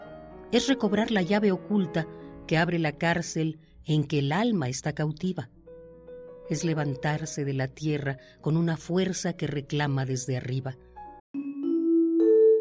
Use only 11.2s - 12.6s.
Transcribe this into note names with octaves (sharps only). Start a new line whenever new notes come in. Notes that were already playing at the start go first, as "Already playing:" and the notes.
C#4
E4
A4